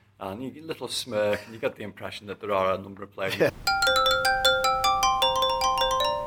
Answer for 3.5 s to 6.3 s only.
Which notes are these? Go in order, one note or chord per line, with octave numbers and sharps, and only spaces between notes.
G5 F6
C5 F6
E6
C5 F6
G5 G6
C5 F6
G5 E6
G5 D6
G5 C6
C5 A#5
C6
C5
A#5
G5 C6
C5 A#5
C6
D5 A#5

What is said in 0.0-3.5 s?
And you get a little smirk, and you get the impression that there are a number of players he Yeah.